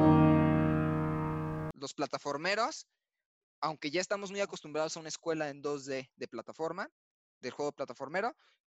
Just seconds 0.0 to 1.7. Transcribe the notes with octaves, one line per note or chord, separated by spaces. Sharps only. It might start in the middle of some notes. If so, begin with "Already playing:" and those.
Already playing: F#2 D#3 A#3 D#4 D#5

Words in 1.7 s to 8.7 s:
Los plataformeros, aunque ya estamos muy acostumbrados a una escuela en 2D de plataforma, del juego plataformero,